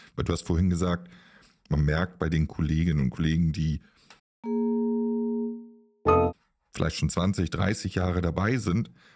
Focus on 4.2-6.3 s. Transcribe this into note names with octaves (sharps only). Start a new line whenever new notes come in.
A#3 G#4
F1 B3 A4 D#5 F5 D#6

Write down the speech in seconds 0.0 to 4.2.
Weil du hast vorhin gesagt, man merkt bei den Kolleginnen und Kollegen, die